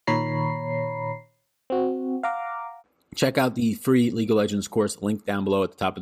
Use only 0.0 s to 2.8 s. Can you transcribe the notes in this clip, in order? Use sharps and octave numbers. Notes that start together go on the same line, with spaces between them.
A#2 D#3 C#5 A#5 B5 C7
C4 F#4
F5 F#5 A#5 D6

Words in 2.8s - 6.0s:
check out the free League of Legends course link down below at the top of